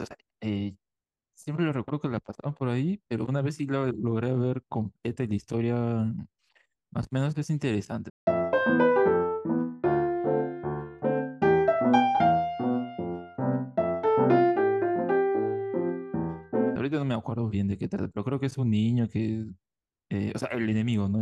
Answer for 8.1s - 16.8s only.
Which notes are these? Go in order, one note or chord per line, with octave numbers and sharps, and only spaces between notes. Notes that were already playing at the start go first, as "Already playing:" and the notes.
F2 E5
C5
E3 B3
B4
G4
F2 A4
E3 B3
D2 F4
D3 A3 C4
D2
D3 A3 C4
E2 G4
E5
B2 B3
G5
G5
E2 F5
B2 B3
F2
C3 G3 B3
F2 E5
A4
C3 G3 B3
F4
A2 G4
F4
F3 C4
G4
A2
F3 C4
E2
B2 A3 C4